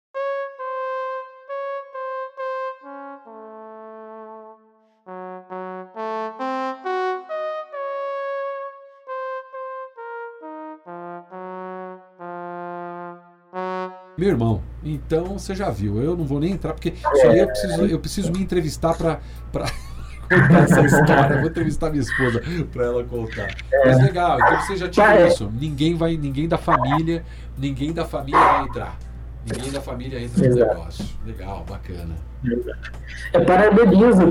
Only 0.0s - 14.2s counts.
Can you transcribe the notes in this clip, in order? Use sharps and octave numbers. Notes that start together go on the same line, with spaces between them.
C#5
C5
C#5
C5
C5
C#4
A3
F#3
F#3
A3
C4
F#4
D#5
C#5
C5
C5
A#4
D#4
F3
F#3
F3
F#3